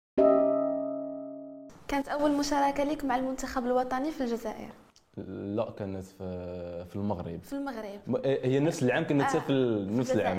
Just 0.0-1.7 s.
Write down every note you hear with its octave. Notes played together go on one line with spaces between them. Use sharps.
C#4 G4 D#5 E5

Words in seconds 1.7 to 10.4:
كانت أول مشاركة لك مع المنتخب الوطني في الجزائر؟ لا كانت في في المغرب. في المغرب. م- هي نفس العام كنا آه، في نفس العام.